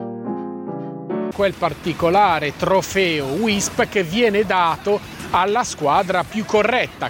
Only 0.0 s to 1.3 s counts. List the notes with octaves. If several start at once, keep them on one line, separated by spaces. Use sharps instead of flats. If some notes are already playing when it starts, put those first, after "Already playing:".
Already playing: A#2 G3 A#3 G5
F3 G#3 C4
C#3 E3 G3
F#3 A3 D4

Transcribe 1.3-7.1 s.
quel particolare trofeo WISP che viene dato alla squadra più corretta